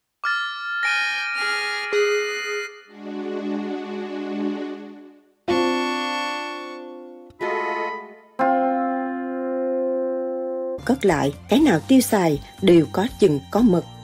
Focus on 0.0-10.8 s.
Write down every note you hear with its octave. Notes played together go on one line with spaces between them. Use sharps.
D6 F6 A6
G#5 G6 A#6 D7 D#7
G#4 F6
G#4 F#6 C7
G#3 D4 F#4
C4 D4 F4 C#6
G#3 A3 F4 F#4 A4 D#5 B5
C4 F4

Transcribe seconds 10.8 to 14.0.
cất lại, cái nào tiêu xài đều có chừng có mực.